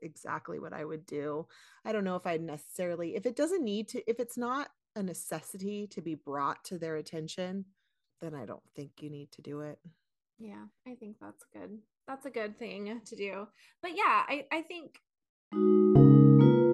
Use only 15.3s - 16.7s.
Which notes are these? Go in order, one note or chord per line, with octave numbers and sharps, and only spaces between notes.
G#3 D#4 F#4
C#3 G#3 D#4 A#4
A#3 F4 B4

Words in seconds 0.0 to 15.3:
exactly what I would do. I don't know if I necessarily if it doesn't need to if it's not a necessity to be brought to their attention, then I don't think you need to do it. Yeah, I think that's good. That's a good thing to do. But yeah, I, I think